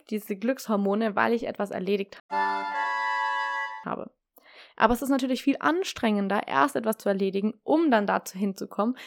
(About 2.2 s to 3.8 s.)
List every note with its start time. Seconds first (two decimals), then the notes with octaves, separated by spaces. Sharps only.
2.32 G3 D4 F5 A5
2.74 C#5 A5 B5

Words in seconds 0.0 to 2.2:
diese Glückshormone, weil ich etwas erledigt